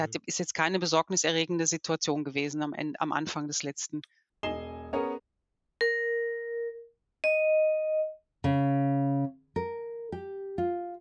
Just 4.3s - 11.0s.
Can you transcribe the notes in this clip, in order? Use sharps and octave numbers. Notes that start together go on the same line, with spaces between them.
E1 D#5 G#5 C7 E7 G7
B3 C#4 G#4 A#4 C#5
A#4
D#5
C#3
A#4
G4
F4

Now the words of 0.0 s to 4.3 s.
hat, ist jetzt keine besorgniserregende Situation gewesen am, Ende, am Anfang des letzten,